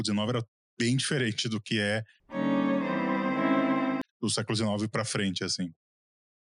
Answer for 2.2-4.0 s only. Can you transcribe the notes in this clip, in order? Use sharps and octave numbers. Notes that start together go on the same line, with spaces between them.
D3 G3 A#3 C#4 D#4 C#5
E3 G3 B3 C4 C5
D#3 G#3 C#4 E4